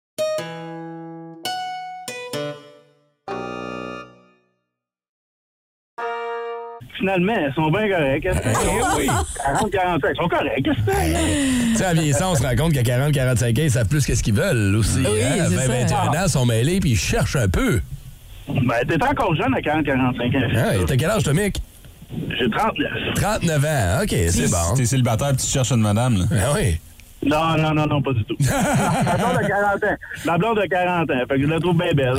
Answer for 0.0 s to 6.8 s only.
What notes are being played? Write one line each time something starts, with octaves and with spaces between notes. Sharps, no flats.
D#5
E3
F#5
B4
D3
B1 F#3 G4 D5 D#6 F6
A#3 A#4 A5 D#6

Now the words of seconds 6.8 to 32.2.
finalement, elles sont bien correctes. Eh oui. 40-45, elles sont correctes. Qu'est-ce que c'est? Tu sais, à vieillissant, on se rend compte qu'à 40-45 ans, ils savent plus qu'est-ce qu'ils veulent aussi. Oui, hein? c'est ça. 20-21 ans, ils sont mêlés puis ils cherchent un peu. Ben, t'es encore jeune à 40-45 ans. Ah, et t'as quel âge, toi, Mick? J'ai 39. 39 ans. OK, c'est bon. T'es célibataire puis tu cherches une madame, là. Ah oui. Non, non, non, non, pas du tout. Ma blonde de 40 ans. Ma blonde de 40 ans. Fait que je la trouve bien belle.